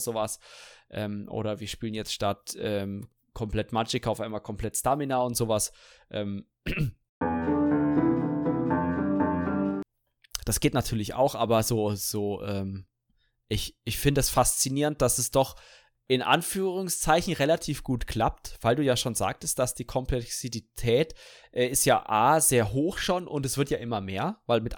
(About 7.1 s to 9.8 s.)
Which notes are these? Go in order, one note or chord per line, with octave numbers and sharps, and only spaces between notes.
E2
D3 A3 D4
D2
C3 E3 B3 E4
D2
C3 E3 B3 E4
F2
D3 G3
F2
D3 G3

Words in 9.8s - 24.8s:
das geht natürlich auch, aber so, so, ähm, ich, ich finde es faszinierend, dass es doch in Anführungszeichen relativ gut klappt, weil du ja schon sagtest, dass die Komplexität äh, ist ja A sehr hoch schon und es wird ja immer mehr, weil mit